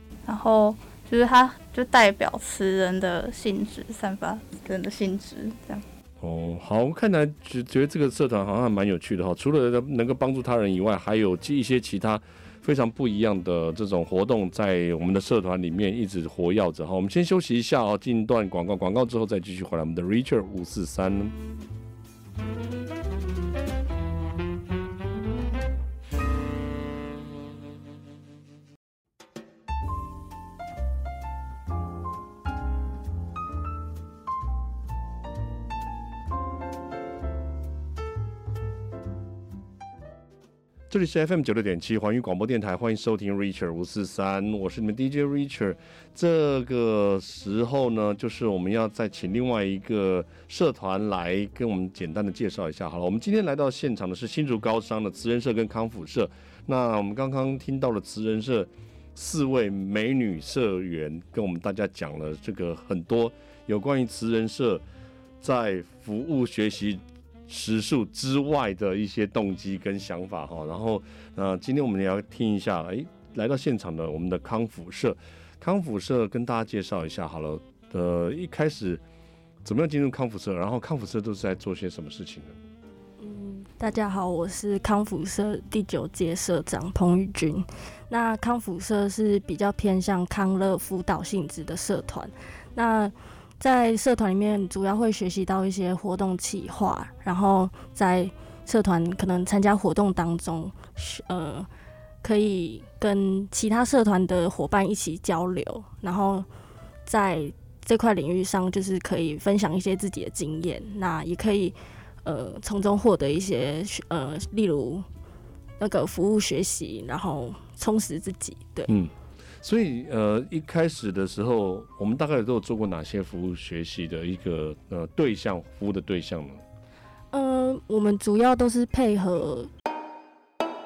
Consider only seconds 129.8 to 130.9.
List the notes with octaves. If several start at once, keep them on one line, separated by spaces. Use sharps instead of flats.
D#4
E4